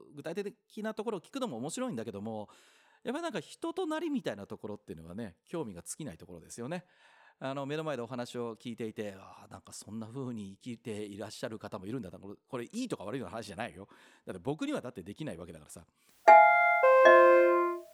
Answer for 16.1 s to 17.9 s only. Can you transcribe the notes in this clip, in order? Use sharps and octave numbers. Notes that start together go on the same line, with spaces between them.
E5 F5 G#5
C5
F4 D#5 E5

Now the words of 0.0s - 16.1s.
具体的なところを聞くのも面白いんだけどもやっぱりなんか人となりみたいなところっていうのはね興味が尽きないところですよね。あの目の前でお話を聞いていてあなんかそんな風に生きていらっしゃる方もいるんだ。これこれいいとか悪いの話じゃないよ。だって僕にはだってできないわけだからさ。